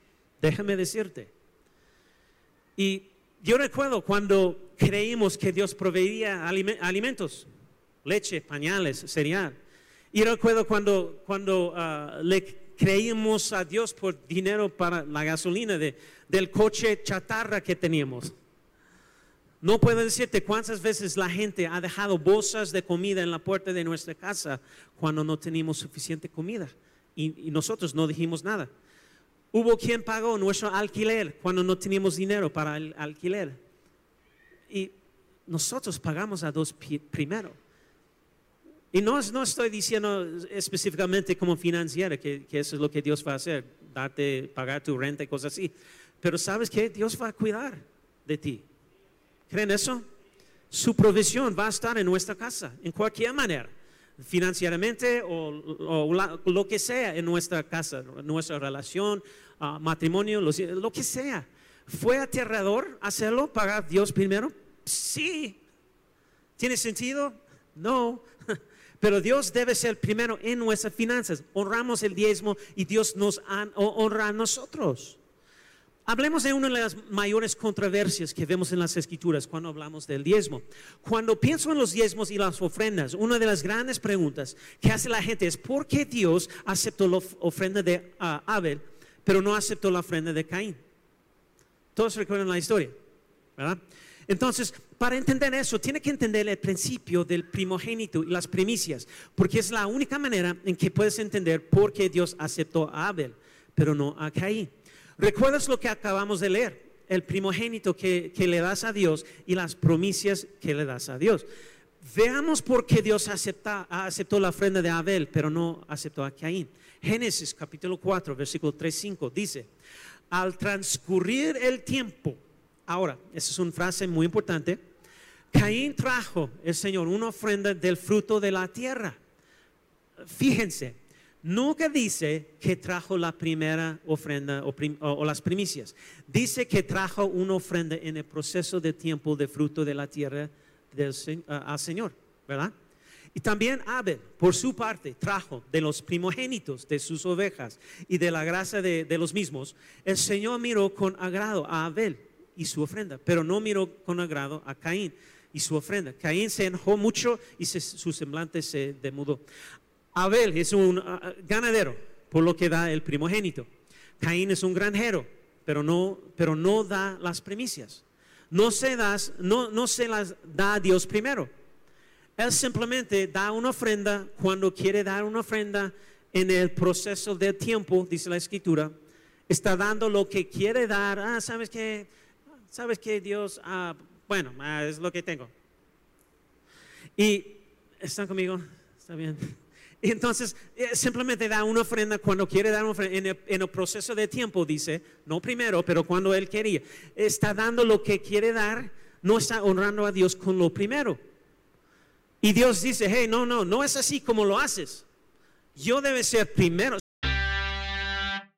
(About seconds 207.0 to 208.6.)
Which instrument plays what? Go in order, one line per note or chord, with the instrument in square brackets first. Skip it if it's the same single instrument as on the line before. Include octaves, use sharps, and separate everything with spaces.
[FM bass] C2 [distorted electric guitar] G3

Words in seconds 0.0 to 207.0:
Déjame decirte. Y yo recuerdo cuando creímos que Dios proveía alimentos, leche, pañales, cereal. Y recuerdo cuando, cuando ah, le creímos a Dios por dinero para la gasolina del coche chatarra que teníamos. No puedo decirte cuántas veces la gente ha dejado bolsas de comida en la puerta de nuestra casa cuando no teníamos suficiente comida y nosotros no dijimos nada. Hubo quien pagó nuestro alquiler cuando no teníamos dinero para el alquiler. Y nosotros pagamos a dos primero. Y no, no estoy diciendo específicamente como financiera que, que, eso es lo que Dios va a hacer, darte, pagar tu renta y cosas así. Pero sabes que Dios va a cuidar de ti. ¿Creen eso? Su provisión va a estar en nuestra casa, en cualquier manera financieramente o, lo que sea en nuestra casa, nuestra relación, ah, matrimonio, lo, que sea. ¿Fue aterrador hacerlo? ¿Pagar Dios primero? Sí. ¿Tiene sentido? No. Pero Dios debe ser primero en nuestras finanzas. Honramos el diezmo y Dios nos honra a nosotros. Hablemos de una de las mayores controversias que vemos en las escrituras cuando hablamos del diezmo. Cuando pienso en los diezmos y las ofrendas, una de las grandes preguntas que hace la gente es ¿por qué Dios aceptó la ofrenda de Abel, pero no aceptó la ofrenda de Caín? Todos recuerdan la historia, ¿verdad? Entonces, para entender eso, tiene que entender el principio del primogénito y las primicias, porque es la única manera en que puedes entender por qué Dios aceptó a Abel, pero no a Caín. ¿Recuerdas lo que acabamos de leer? El primogénito que, le das a Dios y las promesas que le das a Dios. Veamos por qué Dios acepta, aceptó la ofrenda de Abel, pero no aceptó a Caín. Génesis capítulo 4, versículo 3, 5 dice, al transcurrir el tiempo, ahora, esa es una frase muy importante, Caín trajo el Señor una ofrenda del fruto de la tierra. Fíjense, nunca dice que trajo la primera ofrenda o, las primicias. Dice que trajo una ofrenda en el proceso de tiempo de fruto de la tierra del, al Señor, ¿verdad? Y también Abel, por su parte, trajo de los primogénitos de sus ovejas y de la grasa de, los mismos. El Señor miró con agrado a Abel y su ofrenda, pero no miró con agrado a Caín y su ofrenda. Caín se enojó mucho y su semblante se demudó. Abel es un ah, ah, ganadero, por lo que da el primogénito. Caín es un granjero, pero no, pero no da las primicias. No se, das, no, no se las da a Dios primero. Él simplemente da una ofrenda cuando quiere dar una ofrenda en el proceso del tiempo, dice la escritura. Está dando lo que quiere dar. Ah, ¿sabes qué? ¿Sabes qué, Dios? Ah, bueno, es lo que tengo. Y, ¿están conmigo? ¿Está bien? Y entonces eh, simplemente da una ofrenda cuando quiere dar una ofrenda. En el, proceso de tiempo dice, no primero, pero cuando él quería. Está dando lo que quiere dar, no está honrando a Dios con lo primero. Y Dios dice, hey, no, no, no es así como lo haces. Yo debe ser primero,